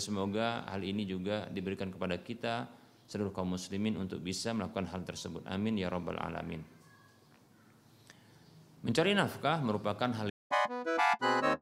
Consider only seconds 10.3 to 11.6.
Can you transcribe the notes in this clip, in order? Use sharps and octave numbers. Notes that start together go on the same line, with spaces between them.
D5 D#5 F#5 G#5 B5 C6
B3
E4 B4
F5 F#5 G#5 A5 B5 D6
B2 C4 G#4 B5 F#6
D#2 D#3 C4 C#5 D#5 E6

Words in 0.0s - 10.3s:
semoga hal ini juga diberikan kepada kita seluruh kaum muslimin untuk bisa melakukan hal tersebut. Amin ya rabbal alamin. Mencari nafkah merupakan hal